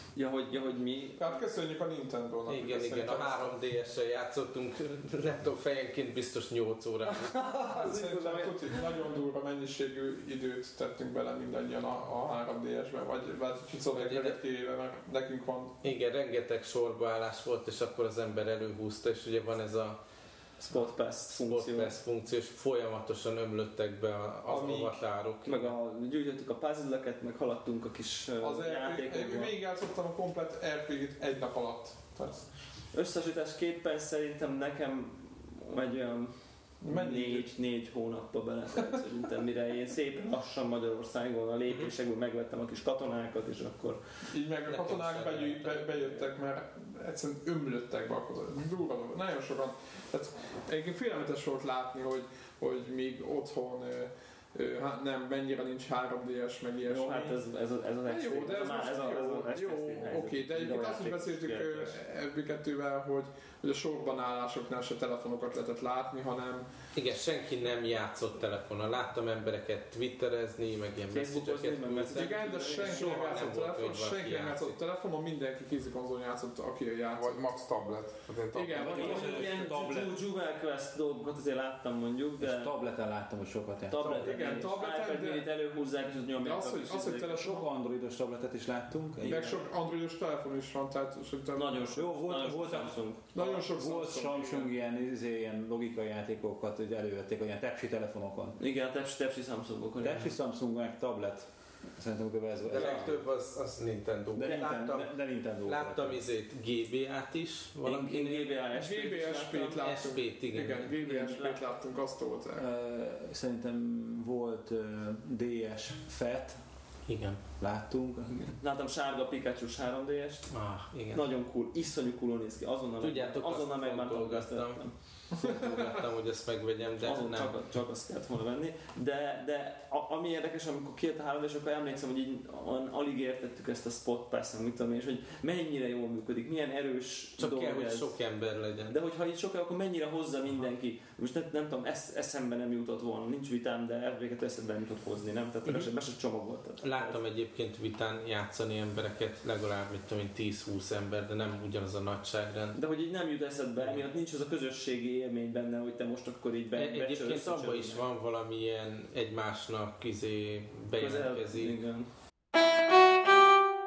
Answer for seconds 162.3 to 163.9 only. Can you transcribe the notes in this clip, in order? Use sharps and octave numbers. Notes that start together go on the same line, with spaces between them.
E4
F#4
G4